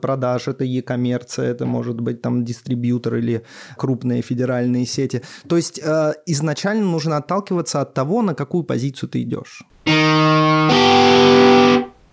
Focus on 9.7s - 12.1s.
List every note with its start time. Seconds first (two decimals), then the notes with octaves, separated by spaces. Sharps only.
9.87 D#3
10.69 B3 G4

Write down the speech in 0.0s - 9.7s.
продаж, это e-коммерция, это может быть там дистрибьютор или крупные федеральные сети. То есть изначально нужно отталкиваться от того, на какую позицию ты идешь.